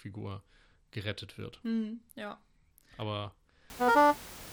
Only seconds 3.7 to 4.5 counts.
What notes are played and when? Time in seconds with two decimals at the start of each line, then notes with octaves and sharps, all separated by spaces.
3.80 B3
3.88 A#4
3.95 D4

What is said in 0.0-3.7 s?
Figur gerettet wird. Mhm, ja. Aber